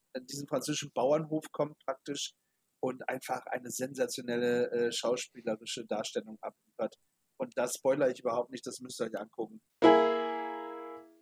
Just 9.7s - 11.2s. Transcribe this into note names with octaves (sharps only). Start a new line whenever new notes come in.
A#3 E4 G#4